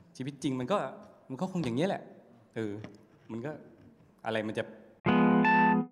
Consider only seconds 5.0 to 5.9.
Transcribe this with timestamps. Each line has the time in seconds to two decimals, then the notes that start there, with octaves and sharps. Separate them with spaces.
5.06 F3 G#3 B3
5.45 A5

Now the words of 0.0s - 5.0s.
ชีวิตจริงมันก็มันก็คงอย่างนี้แหละเออมันก็อะไรมันจะ